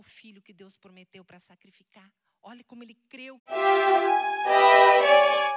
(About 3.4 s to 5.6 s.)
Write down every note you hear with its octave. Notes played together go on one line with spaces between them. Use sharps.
F4 G4 E5 G5
G#5
G4 B4 D#5 E5 G5 B5
C#5 D5 G#5 C#6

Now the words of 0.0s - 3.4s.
o filho que Deus prometeu para sacrificar. Olha como ele creu